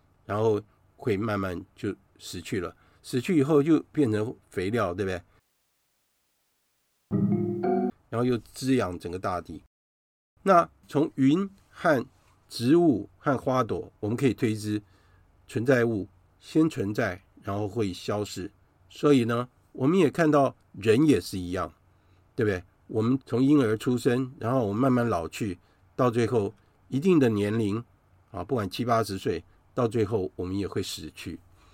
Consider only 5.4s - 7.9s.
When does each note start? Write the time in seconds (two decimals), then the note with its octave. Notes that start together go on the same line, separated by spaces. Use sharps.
7.11 A2 C3 E3 G3 G#3 D#4
7.32 F4
7.63 G3 B3 C4 F#4 F5 F#5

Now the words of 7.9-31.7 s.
然后又滋养整个大地。那从云和植物和花朵，我们可以推知存在物先存在。然后会消失，所以呢，我们也看到人也是一样，对不对？我们从婴儿出生，然后我们慢慢老去，到最后一定的年龄啊，不管七八十岁，到最后我们也会死去